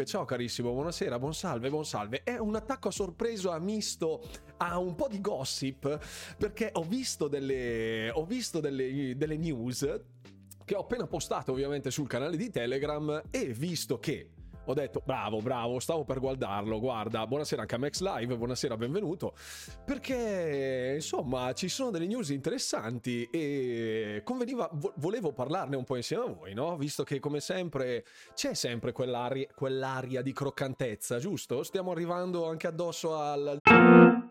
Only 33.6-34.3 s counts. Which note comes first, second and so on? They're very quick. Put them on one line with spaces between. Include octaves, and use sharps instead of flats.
A4 A#3 F3 B3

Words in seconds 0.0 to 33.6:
Ciao carissimo, buonasera, buon salve, buon salve. È un attacco a sorpresa sorpreso a misto a un po' di gossip perché ho visto delle, ho visto delle, delle news che ho appena postato ovviamente sul canale di Telegram e visto che ho detto bravo, bravo, stavo per guardarlo, guarda, buonasera anche a Max Live, buonasera, benvenuto, perché insomma ci sono delle news interessanti e conveniva, volevo parlarne un po' insieme a voi, no? Visto che come sempre c'è sempre quell'aria, quell'aria di croccantezza, giusto? Stiamo arrivando anche addosso al